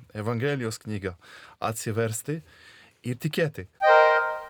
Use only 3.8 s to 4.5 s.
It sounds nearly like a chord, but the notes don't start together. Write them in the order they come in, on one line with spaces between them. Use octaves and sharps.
G5 D#5 C5 A#4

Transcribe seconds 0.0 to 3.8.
Evangelijos knygą, atsiversti ir tikėti.